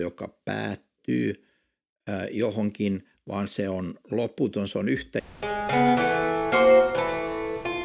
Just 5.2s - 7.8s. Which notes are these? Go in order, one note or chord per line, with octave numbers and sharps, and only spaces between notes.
G#3
C#3 B3
E3 A3
A#3 F#4 C5
E3 A3
F4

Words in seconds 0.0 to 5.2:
joka päättyy johonkin, vaan se on loputon, se on yhtä